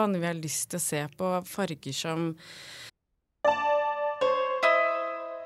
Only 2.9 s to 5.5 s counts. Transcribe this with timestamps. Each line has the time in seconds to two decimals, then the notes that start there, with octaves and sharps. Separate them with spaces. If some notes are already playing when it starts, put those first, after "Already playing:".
3.44 D5 A5
4.21 C5 C#5
4.63 E4 D#5 E6